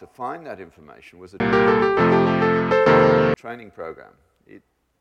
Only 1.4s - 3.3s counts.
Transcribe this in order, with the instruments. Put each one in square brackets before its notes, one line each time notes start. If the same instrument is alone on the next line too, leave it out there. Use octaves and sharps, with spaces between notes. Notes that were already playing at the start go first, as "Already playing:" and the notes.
Already playing: [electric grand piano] C2 A#2 G3 A#3
G4 A#4
A4
G4
F2 C3 F3 A3 A4
G4
G4
A4
A4 C5
F2 C3 D#3 A#3 A4 C5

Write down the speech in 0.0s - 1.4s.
to find that information was a